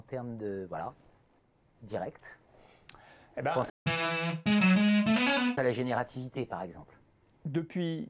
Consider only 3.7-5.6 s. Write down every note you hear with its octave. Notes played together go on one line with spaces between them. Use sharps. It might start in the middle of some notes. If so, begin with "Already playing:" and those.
E3
G#3
F#3
G#3
A3
B3
C#4
B3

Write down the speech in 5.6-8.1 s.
à la générativité par exemple depuis,